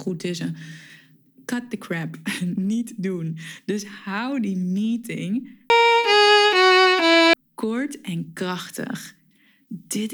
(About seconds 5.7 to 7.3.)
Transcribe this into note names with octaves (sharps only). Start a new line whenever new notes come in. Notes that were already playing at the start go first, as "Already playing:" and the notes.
Already playing: A#4
G#4
F#4
E4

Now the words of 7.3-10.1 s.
kort en krachtig. Dit